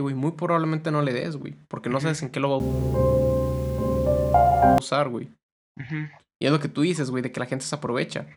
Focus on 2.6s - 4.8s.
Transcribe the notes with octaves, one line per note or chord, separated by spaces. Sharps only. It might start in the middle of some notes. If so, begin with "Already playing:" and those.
Already playing: D2 C3 G3 C4
D2 C3 G3 C4 C5
D2 C3 G3 C4 C5
D5
F5
C3 G3 C4 G5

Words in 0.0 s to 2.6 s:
güey, muy probablemente no le des, güey, porque no sabes en qué lo va a